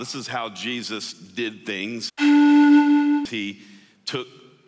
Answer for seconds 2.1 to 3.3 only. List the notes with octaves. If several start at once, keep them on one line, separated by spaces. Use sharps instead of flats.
D4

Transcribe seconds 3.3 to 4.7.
He took